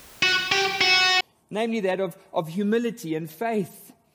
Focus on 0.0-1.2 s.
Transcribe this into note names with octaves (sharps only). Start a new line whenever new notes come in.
F#4
G4
F#4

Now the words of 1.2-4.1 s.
namely that of, of humility and faith.